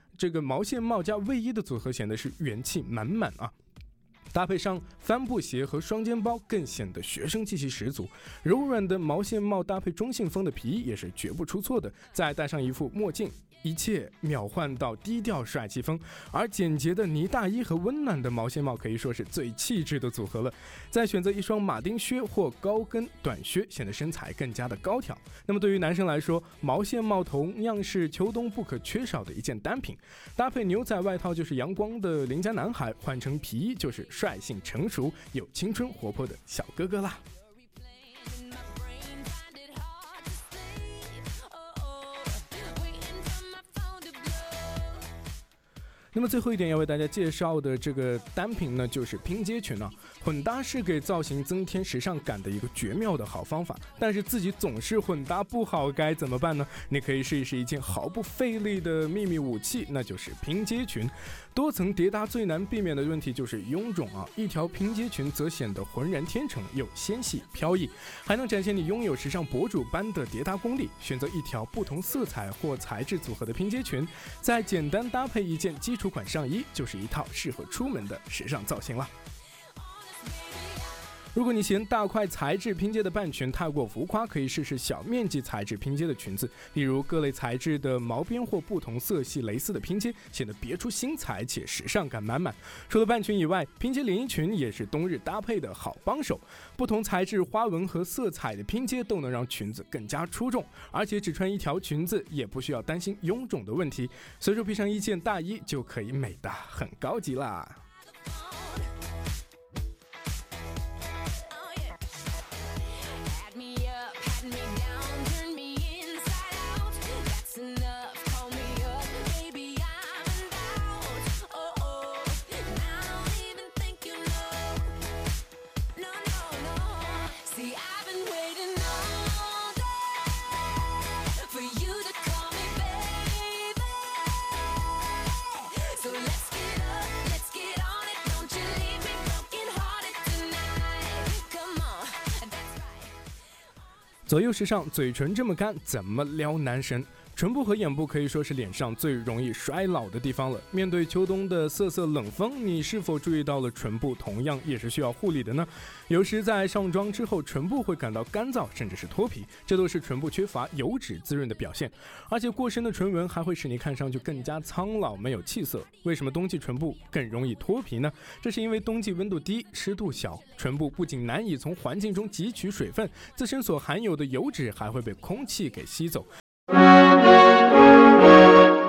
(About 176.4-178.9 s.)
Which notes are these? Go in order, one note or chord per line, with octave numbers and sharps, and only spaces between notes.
F#3 C#4 F#4
A#3 F#4 C#5
A#3 C#4 G#4 C#5
F#3 D#4 F#4 A#4 C#5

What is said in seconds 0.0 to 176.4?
这个毛线帽加卫衣的组合显得是元气满满啊。搭配上帆布鞋和双肩包，更显得学生气息十足。柔软的毛线帽搭配中性风的皮衣也是绝不出错的，再戴上一副墨镜，一切秒换到低调帅气风。而简洁的呢大衣和温暖的毛线帽可以说是最气质的组合了。再选择一双马丁靴或高跟短靴，显得身材更加的高挑。那么对于男生来说，毛线帽同样是秋冬不可缺少的一件单品。搭配牛仔外套就是阳光的邻家男孩，换成皮衣就是率性成熟有青春活泼的小哥哥啦。那么最后一点要为大家介绍的这个单品呢，就是拼接裙啊。混搭是给造型增添时尚感的一个绝妙的好方法，但是自己总是混搭不好，该怎么办呢？你可以试一试一件毫不费力的秘密武器，那就是拼接裙。多层叠搭最难避免的问题就是臃肿啊，一条拼接裙则显得浑然天成又纤细飘逸，还能展现你拥有时尚博主般的叠搭功力。选择一条不同色彩或材质组合的拼接裙，再简单搭配一件基出款上衣，就是一套适合出门的时尚造型了。如果你嫌大块材质拼接的半裙太过浮夸，可以试试小面积材质拼接的裙子，例如各类材质的毛边或不同色系蕾丝的拼接，显得别出心裁且时尚感满满。除了半裙以外，拼接连衣裙也是冬日搭配的好帮手。不同材质、花纹和色彩的拼接都能让裙子更加出众，而且只穿一条裙子也不需要担心臃肿的问题，随手披上一件大衣就可以美得很高级啦。左右时尚，嘴唇这么干，怎么撩男神？唇部和眼部可以说是脸上最容易衰老的地方了。面对秋冬的瑟瑟冷风，你是否注意到了唇部同样也是需要护理的呢？有时在上妆之后，唇部会感到干燥，甚至是脱皮，这都是唇部缺乏油脂滋润的表现。而且过深的唇纹还会使你看上去更加苍老，没有气色。为什么冬季唇部更容易脱皮呢？这是因为冬季温度低，湿度小，唇部不仅难以从环境中汲取水分，自身所含有的油脂还会被空气给吸走，